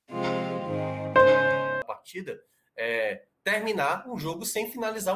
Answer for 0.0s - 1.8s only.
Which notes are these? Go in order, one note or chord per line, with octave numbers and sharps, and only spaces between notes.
C3 F3 G#3 C4 F4
G#2 D#3 G#3 C4
C#3 G#3 C#4 C5